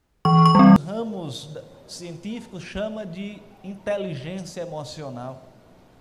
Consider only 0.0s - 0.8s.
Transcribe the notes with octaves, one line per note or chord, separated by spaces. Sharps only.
E3 C#6
C#6
G3 C4